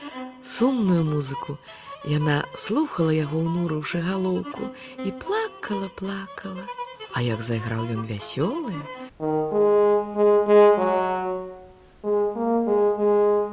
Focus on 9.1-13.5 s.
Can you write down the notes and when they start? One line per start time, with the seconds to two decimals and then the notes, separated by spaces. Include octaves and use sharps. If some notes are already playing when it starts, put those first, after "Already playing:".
9.20 D#3
9.52 G#3
10.15 G#3
10.47 G#3
10.78 F#3
12.04 G#3
12.35 A#3
12.67 G#3
12.98 G#3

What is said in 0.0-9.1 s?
сумную музыку, Яна слухала яго ўнурыўшы галоўку і плакала, плакала. А як зайграў ён вясёлая,